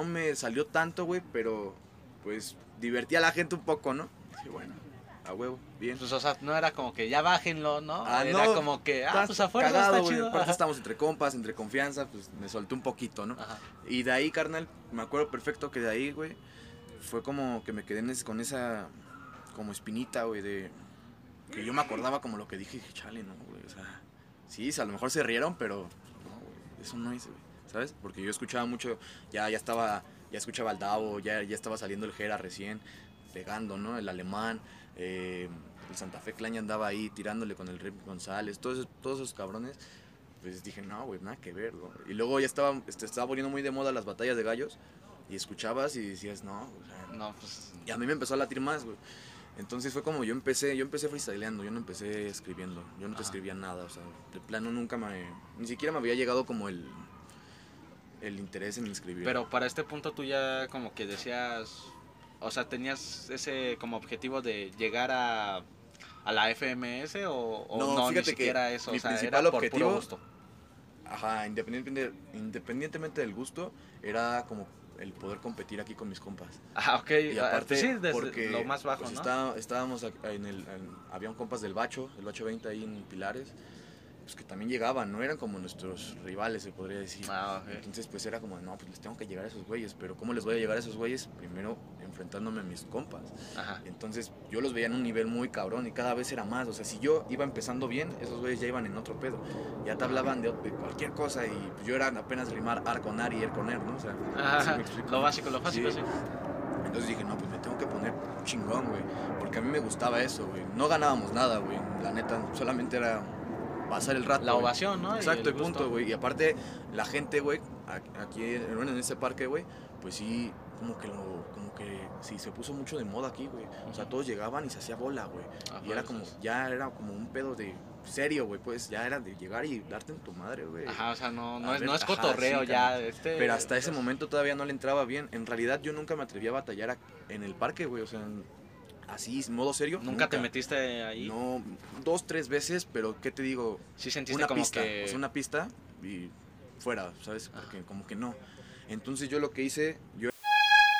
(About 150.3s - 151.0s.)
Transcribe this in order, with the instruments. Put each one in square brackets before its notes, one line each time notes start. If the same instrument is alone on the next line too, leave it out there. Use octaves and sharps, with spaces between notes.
[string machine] G#5